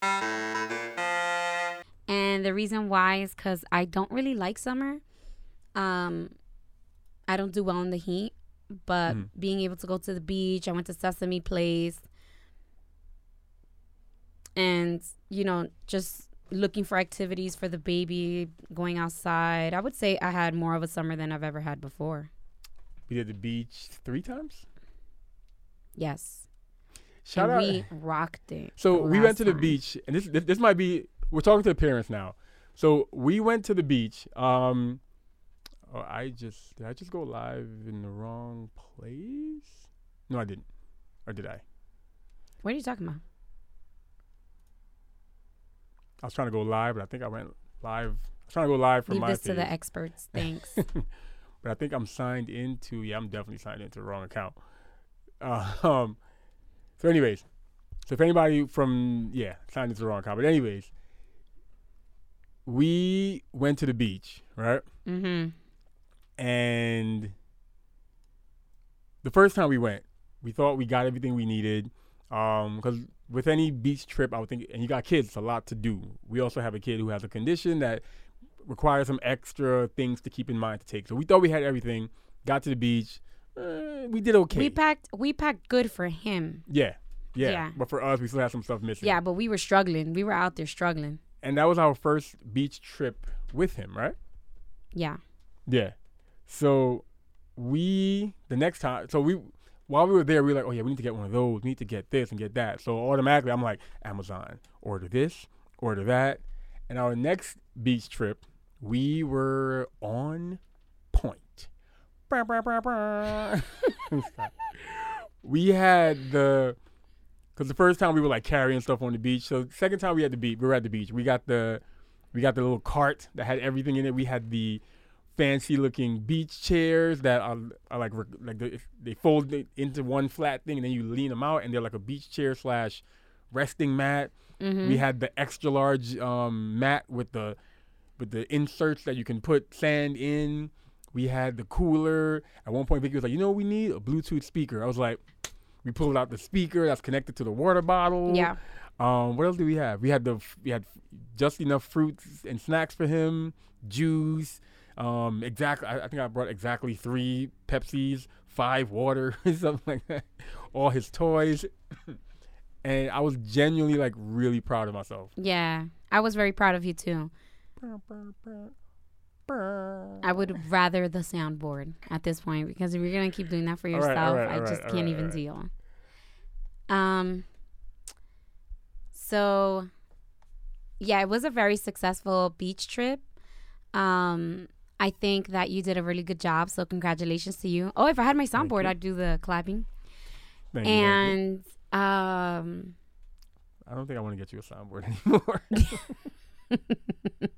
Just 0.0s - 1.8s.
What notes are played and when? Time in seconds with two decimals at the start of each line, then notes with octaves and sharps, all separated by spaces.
0.02 G3
0.21 A2
0.54 A2
0.70 A#2
0.98 F3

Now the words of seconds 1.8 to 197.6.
And the reason why is because I don't really like summer. Um, I don't do well in the heat, but Mhm. being able to go to the beach, I went to Sesame Place, and you know, just looking for activities for the baby, going outside. I would say I had more of a summer than I've ever had before. We did the beach three times. Yes, Shout and out. we rocked it. So we went to the time. beach, and this, this this might be we're talking to the parents now. So we went to the beach. Um, oh, I just did I just go live in the wrong place? No, I didn't. Or did I? What are you talking about? I was trying to go live, but I think I went live. I was trying to go live for Leave my this to the experts. Thanks. but I think I'm signed into. Yeah, I'm definitely signed into the wrong account. Uh, um. So, anyways, so if anybody from yeah signed into the wrong account, but anyways, we went to the beach, right? mm-hmm. And the first time we went, we thought we got everything we needed. Um, because with any beach trip, I would think, and you got kids, it's a lot to do. We also have a kid who has a condition that requires some extra things to keep in mind to take. So we thought we had everything. Got to the beach, uh, we did okay. We packed. We packed good for him. yeah, yeah, Yeah. But for us, we still had some stuff missing. Yeah, but we were struggling. We were out there struggling. and that was our first beach trip with him, right? Yeah. Yeah. So we the next time so we while we were there we were like, Oh yeah, we need to get one of those, we need to get this and get that. So automatically I'm like, Amazon, order this, order that. And our next beach trip, we were on point. We had the because the first time we were like carrying stuff on the beach. So second time we had the beach, we were at the beach. We got the we got the little cart that had everything in it. We had the fancy looking beach chairs that are, are like like the, they fold it into one flat thing and then you lean them out and they're like a beach chair slash resting mat. Mm-hmm. We had the extra large um, mat with the with the inserts that you can put sand in. We had the cooler. At one point, Vicky was like, "You know what we need? A Bluetooth speaker." I was like, "We pulled out the speaker that's connected to the water bottle." Yeah. Um, what else do we have? We had the we had just enough fruits and snacks for him, juice. Um, exactly. I, I think I brought exactly three Pepsis, five water, something like that. All his toys, and I was genuinely like really proud of myself. Yeah. I was very proud of you too. I would rather the soundboard at this point because if you're gonna keep doing that for yourself, all right, I just all can't right, even all right. deal. Um. So, yeah, it was a very successful beach trip. Um, I think that you did a really good job. So, congratulations to you. Oh, if I had my soundboard. I'd do the clapping. Thank thank you. And um, I don't think I want to get you a soundboard anymore.